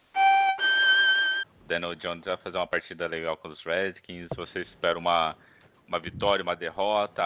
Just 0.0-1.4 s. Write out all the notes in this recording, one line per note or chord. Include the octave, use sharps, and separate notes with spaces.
G5
G6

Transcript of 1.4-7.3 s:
Daniel Jones vai fazer uma partida legal com os Redskins? Você espera uma, uma vitória, uma derrota?